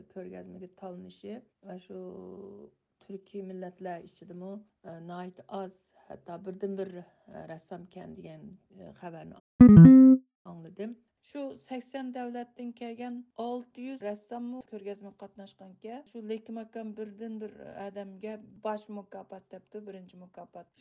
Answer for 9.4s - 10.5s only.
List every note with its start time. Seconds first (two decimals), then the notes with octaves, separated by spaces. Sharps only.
9.61 B3
9.69 G#3
9.77 E3
9.85 C4